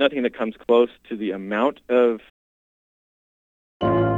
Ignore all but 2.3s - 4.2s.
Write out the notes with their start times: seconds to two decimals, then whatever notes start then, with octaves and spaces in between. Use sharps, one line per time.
3.81 A1 F4 C#5 F#7